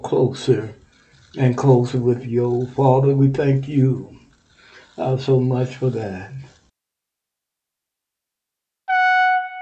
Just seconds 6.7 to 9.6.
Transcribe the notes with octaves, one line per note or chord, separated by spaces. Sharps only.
F#5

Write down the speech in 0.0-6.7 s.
closer and closer with you. Father, we thank you uh, so much for that.